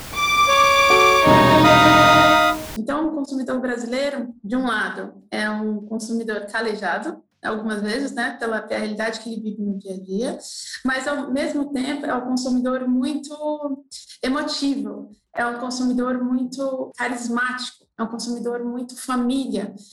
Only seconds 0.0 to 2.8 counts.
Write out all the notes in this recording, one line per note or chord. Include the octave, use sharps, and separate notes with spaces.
D6
C#5
F#4 A4
E1 C2 B2 D#4
F5 B5 D#6